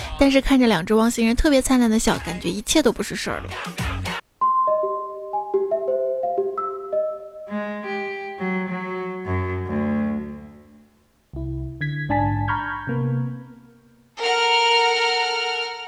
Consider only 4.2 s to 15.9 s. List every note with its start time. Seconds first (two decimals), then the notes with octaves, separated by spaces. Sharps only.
4.41 C6
4.67 D#5
4.83 G4
5.33 G#5
5.54 G4
5.71 E5
5.88 C5
6.23 F5
6.38 G4
6.58 E6
6.93 D#5
7.49 G#3
7.86 G4
8.39 F#3
8.69 F#3
9.26 F#2
9.67 D2
11.33 C2 E4
11.81 D3 G#6 B6
12.09 A#1 G#2 D4 G#5 A5 B6
12.48 A#5 B5 C#6 F6 G6 G#6
12.87 C3 A#3 B3
14.20 A4 A#4 F#5 F6